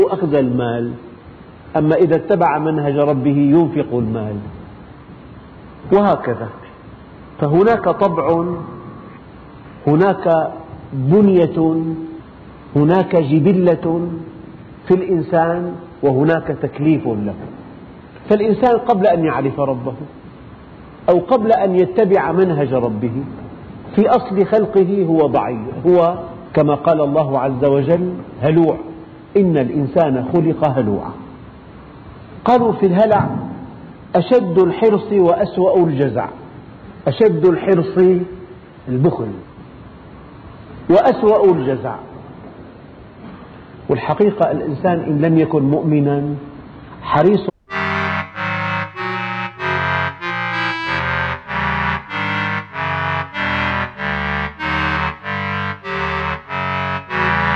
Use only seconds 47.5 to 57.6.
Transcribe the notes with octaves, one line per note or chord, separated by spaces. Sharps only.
F#2 D#3 G3 G4
G#2 D#3 F#3
A#2 F#3 F#4
F#2 C#3 F3 F#4
A#2 F3 F4
E4
E2 C3 F3
D#2 C#3 E3 G3
G#2 D#3 G3 D4
F#2 C#3 E3
E2 B2 G3 D4
D2 D3 G3
D#2 D3 F#3 D#4
G2 D3 G3
D#2 D3 F#3 G4
F#2 C#3 F#3
E2 C#3 E3 G3 F#4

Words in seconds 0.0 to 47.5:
أخذ المال أما إذا اتبع منهج ربه ينفق المال. وهكذا. فهناك طبع هناك بنية هناك جبلة في الإنسان وهناك تكليف له. فالإنسان قبل أن يعرف ربه أو قبل أن يتبع منهج ربه في أصل خلقه هو ضعيف هو كما قال الله عز وجل هلوع. إن الإنسان خلق هلوعا. قالوا في الهلع أشد الحرص وأسوأ الجزع. أشد الحرص البخل. وأسوأ الجزع. والحقيقة الإنسان إن لم يكن مؤمنا حريص